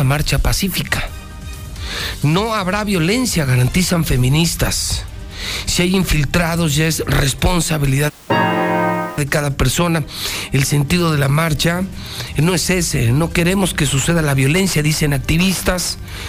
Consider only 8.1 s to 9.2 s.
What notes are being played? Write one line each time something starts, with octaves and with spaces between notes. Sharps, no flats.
A2 F3 D#4 C#5 A#5